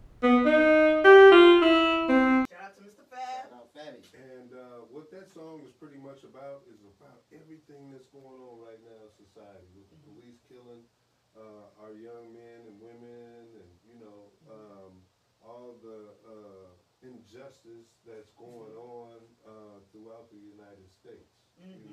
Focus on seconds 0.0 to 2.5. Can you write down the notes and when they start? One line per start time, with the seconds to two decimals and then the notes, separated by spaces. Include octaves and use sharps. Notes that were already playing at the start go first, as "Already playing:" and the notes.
0.23 B3
0.46 D#4
1.05 G4
1.32 F4
1.62 E4
2.09 C4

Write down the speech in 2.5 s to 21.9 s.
Shout out to Mr. Fab. Shout out Fatty. And uh, what that song is pretty much about is about everything that's going on right now in society with the Mhm. police killing uh, our young men and women, and you know um, all the uh, injustice that's going on uh, throughout the United States, you Mhm.